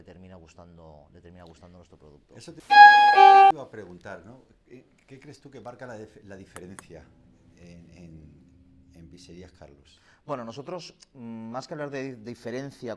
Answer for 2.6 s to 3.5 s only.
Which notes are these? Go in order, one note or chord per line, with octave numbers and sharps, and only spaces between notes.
G#5
G4